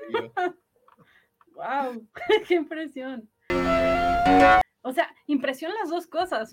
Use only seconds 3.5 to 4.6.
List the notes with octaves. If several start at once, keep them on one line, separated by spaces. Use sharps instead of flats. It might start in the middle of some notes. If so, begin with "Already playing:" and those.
Already playing: F2
E5
F5
F#2 F#5
A2